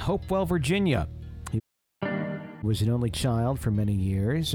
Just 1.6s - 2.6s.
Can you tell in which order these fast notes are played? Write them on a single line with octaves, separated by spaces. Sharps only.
G3 D4 A#3 D#3